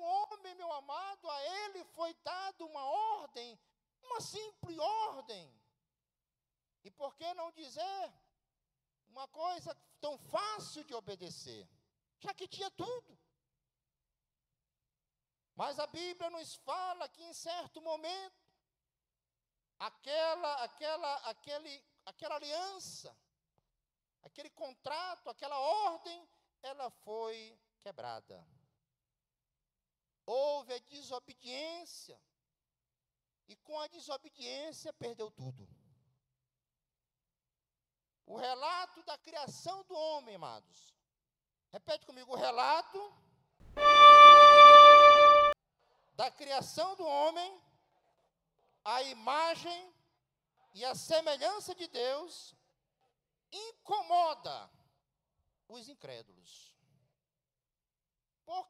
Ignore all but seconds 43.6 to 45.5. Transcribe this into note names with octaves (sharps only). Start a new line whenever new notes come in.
D5 D6